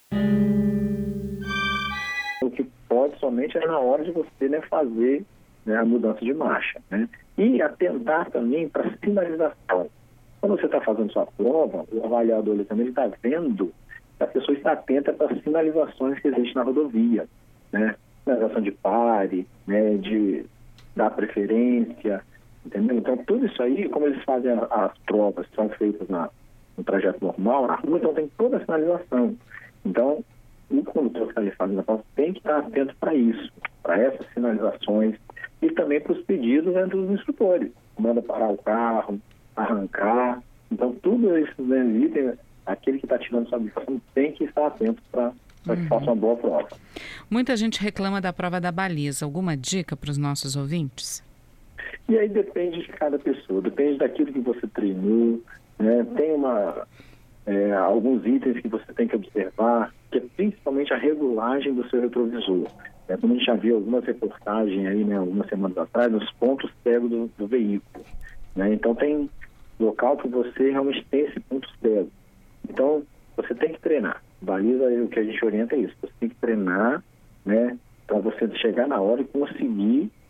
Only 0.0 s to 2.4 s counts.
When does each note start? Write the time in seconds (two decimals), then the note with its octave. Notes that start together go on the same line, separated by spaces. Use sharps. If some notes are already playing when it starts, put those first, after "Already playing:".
0.12 C#2 G3 G#3 G#4
1.46 D6 G6
1.93 G#5 B6